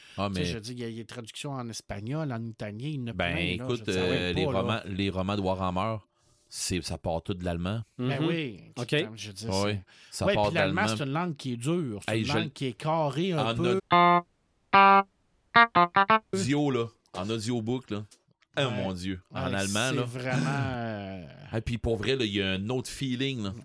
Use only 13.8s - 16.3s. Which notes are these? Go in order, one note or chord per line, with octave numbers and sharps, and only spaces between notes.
F3
G3
A#3
F3
G3
A3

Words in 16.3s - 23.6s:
audio, là. En audiobook, là. Oh Ouais. mon Dieu. En Ouais, allemand, c'est là. vraiment... euh, Et puis pour vrai, là, il y a un autre feeling, là.